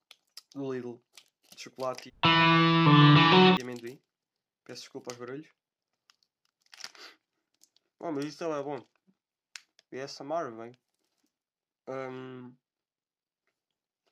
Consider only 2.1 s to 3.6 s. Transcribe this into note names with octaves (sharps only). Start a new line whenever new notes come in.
E3
D3
E3
F#3